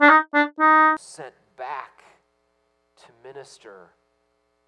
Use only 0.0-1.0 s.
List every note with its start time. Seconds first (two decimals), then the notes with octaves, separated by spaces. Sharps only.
0.01 D4
0.09 D#4
0.34 D4
0.59 D#4